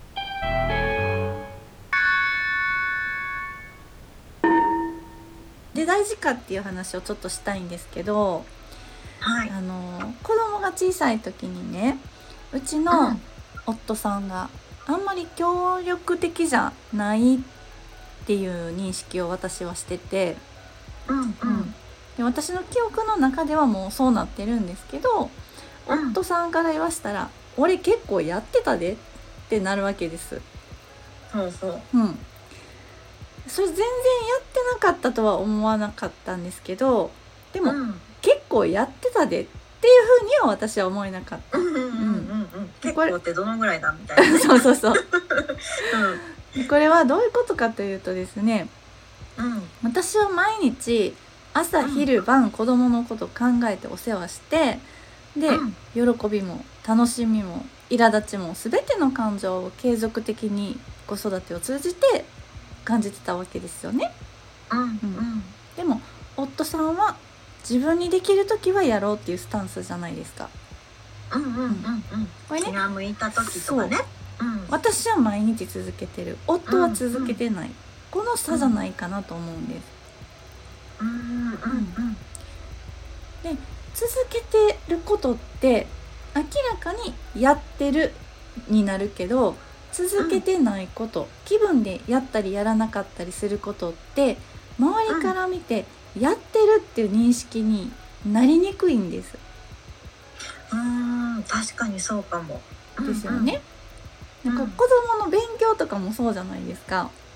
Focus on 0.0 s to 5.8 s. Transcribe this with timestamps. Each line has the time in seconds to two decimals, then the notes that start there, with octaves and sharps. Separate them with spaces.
0.17 G5
0.42 E1 E5
0.70 A4 C#5 G#5
0.98 G2
1.93 C#6 F#6 G#6 A6 C#7
4.44 E4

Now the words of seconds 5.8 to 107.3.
で大事かっていう話をちょっとしたいん。ですけど、はいあの子供が小さい時にねうちの夫さん。があん。まり協力的じゃないっていう認識を私はしてて。うん。うん。で私の記憶の中ではもうそうなってるん。ですけど、夫さんから言わしたら「俺結構やってたで」ってなるわけです。そうそう。うん、それ全然やってなかったとは思わなかったんですけどでも、うん。結構やってたでっていうふうには私は思えなかっうんうんうんうんうん。結構ってどのぐらいだみたいな。た。そうそうそう。うこれはどういうことかというとですねんうん。私は毎日朝うん。昼晩子供のこと考えてお世話してで、うん。喜びも楽しみも苛立ちも全ての感情を継続的に子育てを通じて感じてたわけですよね。うんうん。でも夫さんは自分にできる時はやろうっていうスタンスじゃないですか。うんうんうんうん。これね。気が向いた時とかね。う。ん。私は毎日続けてる。夫は続けてない、この差じゃないかなと思うんです。うんうんうん続けてることって明らかにやってるになるけど続けてないこと、気分でやったりやらなかったりすることって周りから見てやってるっていう認識になりにくいんです。うん確かにそうかもですよね。うんなんか子供の勉強とかもそうじゃないですか。